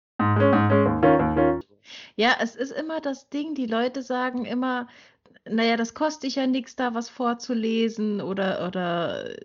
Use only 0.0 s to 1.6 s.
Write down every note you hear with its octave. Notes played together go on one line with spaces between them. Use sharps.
G#2
G#3 C#4
G#2
G#3 C#4
D#2
D#3 C#4 F4
D#2
D#3 C#4 F4